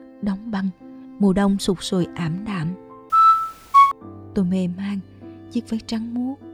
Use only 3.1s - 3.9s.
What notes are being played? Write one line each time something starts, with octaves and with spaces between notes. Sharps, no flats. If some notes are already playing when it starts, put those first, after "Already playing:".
E6
C#6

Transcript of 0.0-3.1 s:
đóng băng, mùa đông sụt sùi ảm đạm.